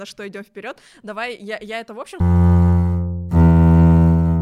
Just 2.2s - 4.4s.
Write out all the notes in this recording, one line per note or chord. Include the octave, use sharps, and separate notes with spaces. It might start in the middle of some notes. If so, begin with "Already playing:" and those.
Already playing: F2
E2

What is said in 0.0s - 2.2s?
что, идем вперед. Давай, я, я это в общем